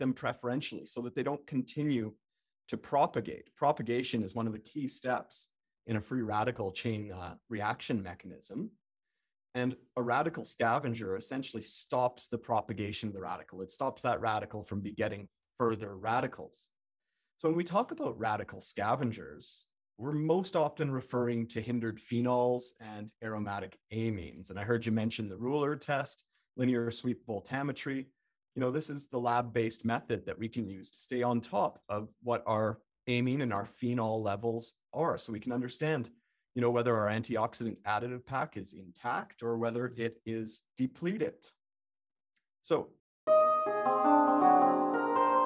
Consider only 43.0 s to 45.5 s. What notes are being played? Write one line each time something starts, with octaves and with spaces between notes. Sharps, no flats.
D#5
G#4
C4
D4
C4
F#3
C4
A#4
C5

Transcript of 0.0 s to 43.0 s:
them preferentially so that they don't continue to propagate. Propagation is one of the key steps in a free radical chain uh, reaction mechanism. And a radical scavenger essentially stops the propagation of the radical. It stops that radical from begetting further radicals. So when we talk about radical scavengers, we're most often referring to hindered phenols and aromatic amines. And I heard you mention the ruler test, linear sweep voltammetry. You know, this is the lab-based method that we can use to stay on top of what our amine and our phenol levels are. So we can understand you know whether our antioxidant additive pack is intact or whether it is depleted. So